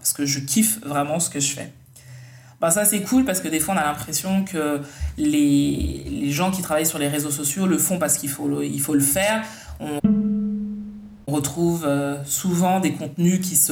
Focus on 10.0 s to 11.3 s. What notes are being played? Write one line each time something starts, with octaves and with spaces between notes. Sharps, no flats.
G#3 A3